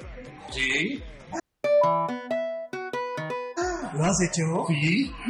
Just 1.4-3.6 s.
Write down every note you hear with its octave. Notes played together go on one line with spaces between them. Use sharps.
D5
E3
B3
E5
F#4
B4
D#3
B4